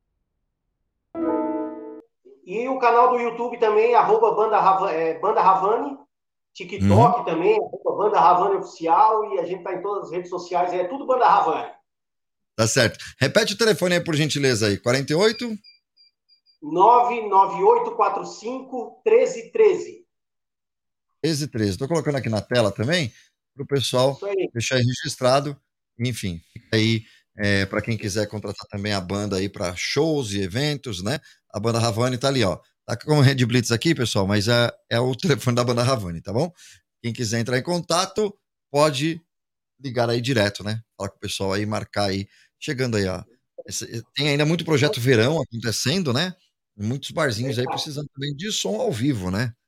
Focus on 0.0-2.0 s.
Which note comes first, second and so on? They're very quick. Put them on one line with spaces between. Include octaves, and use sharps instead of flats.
E4 B3 D#4 B4 A4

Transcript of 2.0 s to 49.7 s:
E o canal do YouTube também, arroba Banda, é, Banda Ravani. TikTok uhum. também, arroba Banda Ravani Oficial. E a gente tá em todas as redes sociais, é tudo Banda Ravani. Tá certo. Repete o telefone aí, por gentileza, aí. 48? 99845 1313. 1313. Estou colocando aqui na tela também, para o pessoal deixar registrado. Enfim, fica aí é, para quem quiser contratar também a banda aí para shows e eventos, né? A banda Ravani tá ali, ó. Tá com o Red Blitz aqui, pessoal, mas é, é o telefone da banda Ravani, tá bom? Quem quiser entrar em contato, pode ligar aí direto, né? Falar com o pessoal aí, marcar aí. Chegando aí, ó. Esse, tem ainda muito projeto verão acontecendo, né? Muitos barzinhos aí precisando também de som ao vivo, né?